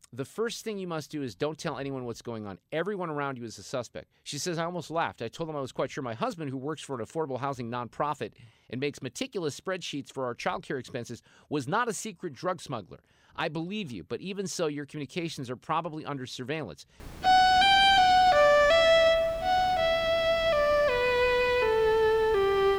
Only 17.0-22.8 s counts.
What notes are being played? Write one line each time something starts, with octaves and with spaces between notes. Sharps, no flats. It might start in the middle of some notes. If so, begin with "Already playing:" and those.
F#5
G5
F#5
D5
E5
F#5
E5
D5
B4
A4
G4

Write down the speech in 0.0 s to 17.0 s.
The first thing you must do is don't tell anyone what's going on. Everyone around you is a suspect. She says, I almost laughed. I told him I was quite sure my husband, who works for an affordable housing nonprofit and makes meticulous spreadsheets for our childcare expenses, was not a secret drug smuggler. I believe you, but even so, your communications are probably under surveillance.